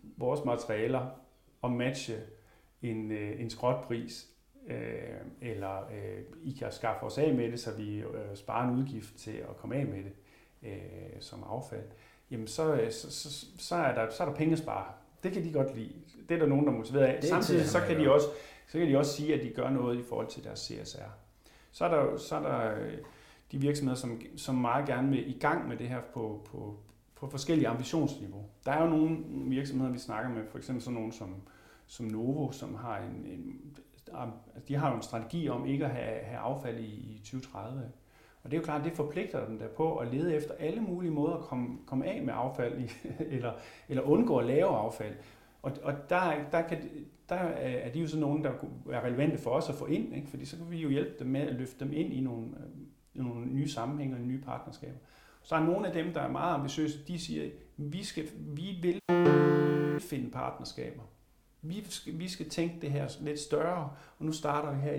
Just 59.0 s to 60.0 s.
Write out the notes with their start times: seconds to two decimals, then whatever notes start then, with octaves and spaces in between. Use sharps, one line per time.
59.09 F3
59.25 D3